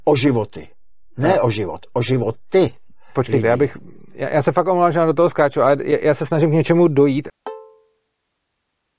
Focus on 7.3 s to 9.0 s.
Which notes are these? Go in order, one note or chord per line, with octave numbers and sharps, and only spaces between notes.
A4 C5